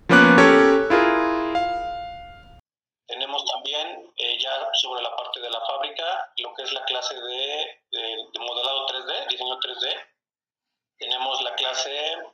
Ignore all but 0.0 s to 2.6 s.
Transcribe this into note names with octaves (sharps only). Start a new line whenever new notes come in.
F3 A#3 B3 C#4 D6 F#6
C#4 G4 A4 A#4 C#5
E4 F4 G#4 A#4
F5